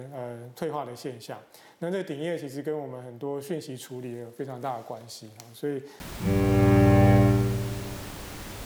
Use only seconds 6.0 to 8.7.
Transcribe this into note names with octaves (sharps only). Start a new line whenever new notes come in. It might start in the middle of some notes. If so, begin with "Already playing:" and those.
A#1 G2